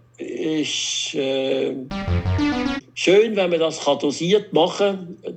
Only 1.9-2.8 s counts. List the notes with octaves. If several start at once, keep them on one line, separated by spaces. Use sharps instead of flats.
G3
F2
F#2
D4
B3
C#4